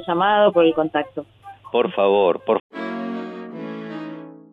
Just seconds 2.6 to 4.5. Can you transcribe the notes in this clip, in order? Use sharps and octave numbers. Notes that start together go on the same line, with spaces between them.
F#3 A#3 C#4 E4
D#4
E3 A3 C#4
D#4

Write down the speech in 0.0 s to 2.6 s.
llamado, por el contacto. Por favor, por